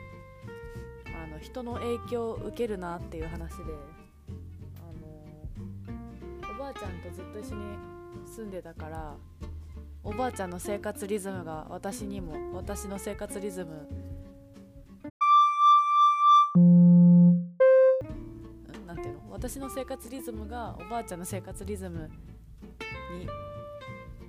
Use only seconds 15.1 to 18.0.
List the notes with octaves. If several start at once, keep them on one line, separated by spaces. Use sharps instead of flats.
D6
F3
C5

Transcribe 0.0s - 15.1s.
あの人の影響を受けるなっていう話であのおばあちゃんとずっと一緒に住んでたからおばあちゃんの生活リズムが私にも私の生活リズム